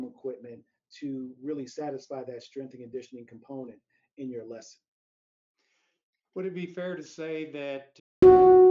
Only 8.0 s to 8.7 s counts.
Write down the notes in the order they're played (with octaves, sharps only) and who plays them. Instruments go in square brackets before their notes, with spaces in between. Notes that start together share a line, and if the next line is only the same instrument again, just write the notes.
[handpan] F#4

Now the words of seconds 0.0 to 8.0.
equipment to really satisfy that strength and conditioning component in your lesson. Would it be fair to say that